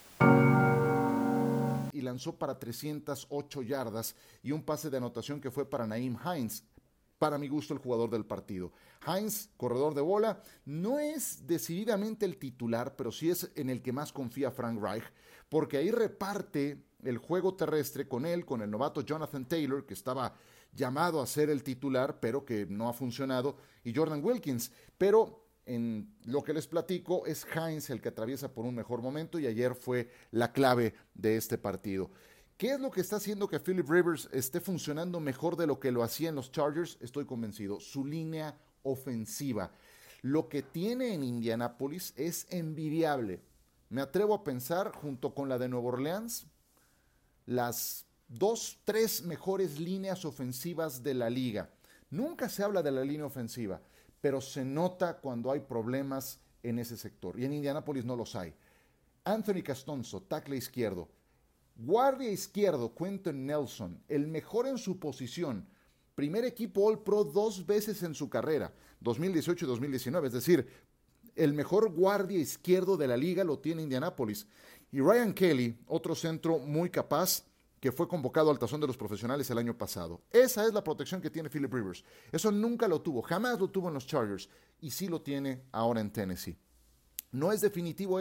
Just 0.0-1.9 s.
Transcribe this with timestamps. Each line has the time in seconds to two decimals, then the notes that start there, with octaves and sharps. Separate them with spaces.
0.20 C#2 A#2 F#3 D6 F6 C#7